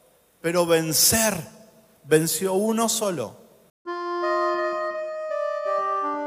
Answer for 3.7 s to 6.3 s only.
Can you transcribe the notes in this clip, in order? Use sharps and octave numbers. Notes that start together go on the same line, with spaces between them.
F4
D#5
D#5
D#5
D5
G4
D4